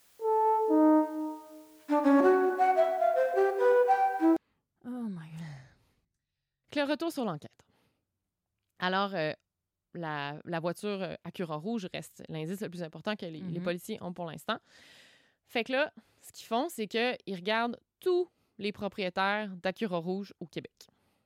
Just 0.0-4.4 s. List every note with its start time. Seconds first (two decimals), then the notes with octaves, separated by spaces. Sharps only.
0.22 A4
0.70 D#4
1.89 D4
2.04 C#4
2.23 F#4
2.58 F#5
2.76 E5
2.99 F5
3.15 C5
3.35 G4
3.58 B4
3.88 G5
4.20 E4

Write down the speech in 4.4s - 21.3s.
Oh my God. Le retour sur l'enquête. Alors, euh, la, la voiture euh, Acura rouge reste l'indice le plus important que les, les Mhm. policiers ont pour l'instant. Fait que là, ce qu'ils font, c'est qu'ils regardent tous les propriétaires d'Acura rouge au Québec.